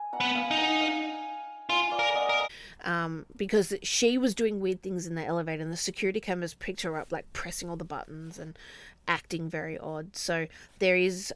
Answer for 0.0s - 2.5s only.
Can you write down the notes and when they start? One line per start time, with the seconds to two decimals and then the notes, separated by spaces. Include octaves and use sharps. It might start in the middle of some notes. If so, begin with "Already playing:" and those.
Already playing: G#5
0.13 F#5 A#5
0.20 B3
0.35 F5 G#5
0.51 D#4
0.58 F#5 A#5
0.81 F5 G#5
1.69 F4 F5 G#5
1.91 D5 F5
1.99 A#4
2.14 D#5 F#5
2.29 A#4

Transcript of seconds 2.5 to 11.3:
Um, because she was doing weird things in the elevator, and the security cameras picked her up, like pressing all the buttons and acting very odd. So there is.